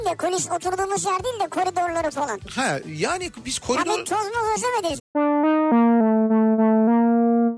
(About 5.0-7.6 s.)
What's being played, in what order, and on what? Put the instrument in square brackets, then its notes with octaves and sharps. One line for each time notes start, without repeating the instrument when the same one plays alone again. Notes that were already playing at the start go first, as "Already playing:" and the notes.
[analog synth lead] D4
D#4
A#3
A3
A3
A3
A#3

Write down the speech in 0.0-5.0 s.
de kulis oturduğumuz yer değil de koridorları falan. Ha yani biz koridor bir toz mu özlemediniz